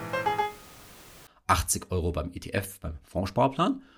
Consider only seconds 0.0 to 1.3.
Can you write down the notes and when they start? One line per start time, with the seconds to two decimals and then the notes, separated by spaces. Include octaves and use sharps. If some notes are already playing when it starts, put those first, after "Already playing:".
Already playing: A#1 G#2 E3
0.13 C5
0.26 G#4
0.38 G#4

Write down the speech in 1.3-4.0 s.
80 Euro beim ETF, beim Fondssparplan